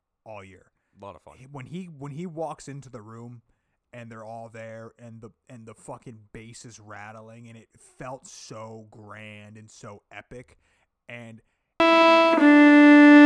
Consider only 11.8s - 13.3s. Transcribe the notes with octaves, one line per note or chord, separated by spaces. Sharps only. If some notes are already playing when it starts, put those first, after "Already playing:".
Already playing: E4
D4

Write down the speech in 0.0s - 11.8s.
all year a lot of fun when he when he walks into the room and they're all there and the and the fucking bass is rattling and it felt so grand and so epic and